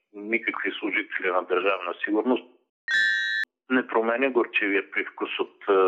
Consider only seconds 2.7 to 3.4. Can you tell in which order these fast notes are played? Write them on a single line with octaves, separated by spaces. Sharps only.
A#6 G6 A6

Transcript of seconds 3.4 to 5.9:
не променя горчивия привкус от